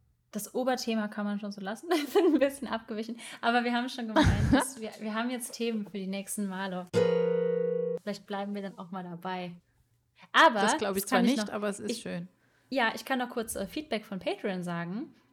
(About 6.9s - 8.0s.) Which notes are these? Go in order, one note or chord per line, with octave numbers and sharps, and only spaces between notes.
F3 G#4 A#4 B4 C#5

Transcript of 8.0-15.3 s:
Vielleicht bleiben wir dann auch mal dabei. Aber. Das glaube ich kann zwar nicht, noch- aber es ist ich, schön. Ja, ich kann noch kurz äh, Feedback von Patreon sagen.